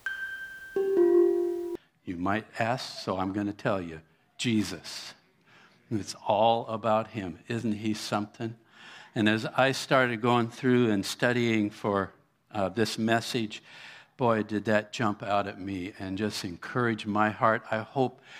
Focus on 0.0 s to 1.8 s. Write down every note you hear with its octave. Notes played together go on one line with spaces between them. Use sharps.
G6
G4
F4